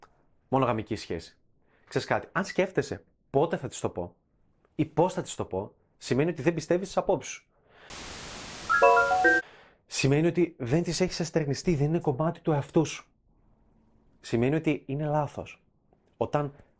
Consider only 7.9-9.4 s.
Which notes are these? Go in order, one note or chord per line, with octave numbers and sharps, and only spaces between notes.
E6 F6 G#6
A#4 C#5 F5 B5 C#6 E7
F6
F#5
E4 F4 B4 G6 A#6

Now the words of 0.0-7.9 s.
μονογαμική σχέση; Ξέρεις κάτι, αν σκέφτεσαι πότε θα της το πω ή πώς θα της το πω, σημαίνει ότι δεν πιστεύεις στι απόψεις σου.